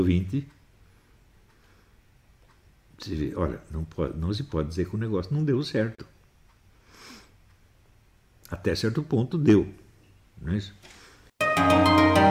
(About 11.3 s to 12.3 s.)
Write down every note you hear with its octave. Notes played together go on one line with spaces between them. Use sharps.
D#5
F#2
D#4
C6
A#4
G3